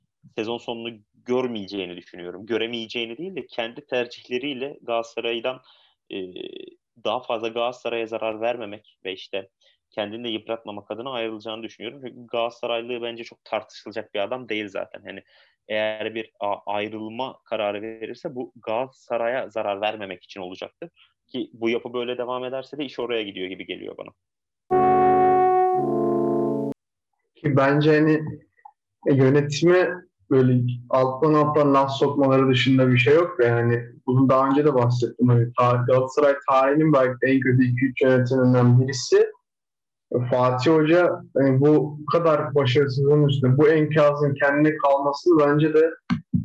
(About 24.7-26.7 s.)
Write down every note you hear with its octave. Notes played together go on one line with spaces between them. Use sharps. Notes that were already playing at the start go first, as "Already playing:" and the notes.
Already playing: C#3 A3 F#4
C#3 A3 F4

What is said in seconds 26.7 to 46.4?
Ki bence hani e, yönetime böyle alttan alttan laf sokmaları dışında bir şey yok. Yani bunu daha önce de bahsettim. Hani Galatasaray tarihinin belki en kötü 2-3 yönetiminden birisi. Fatih Hoca hani bu kadar başarısızlığın üstünde bu enkazın kendine kalmasını bence de